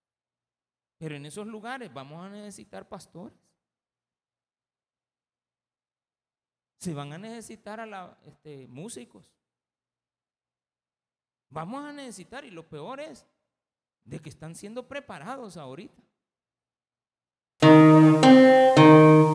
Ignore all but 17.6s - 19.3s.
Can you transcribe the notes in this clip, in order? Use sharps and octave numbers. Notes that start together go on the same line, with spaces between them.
D#3
C4
D#3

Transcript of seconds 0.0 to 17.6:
Pero en esos lugares vamos a necesitar pastores. Se van a necesitar a la, este, músicos. Vamos a necesitar, y lo peor es de que están siendo preparados ahorita.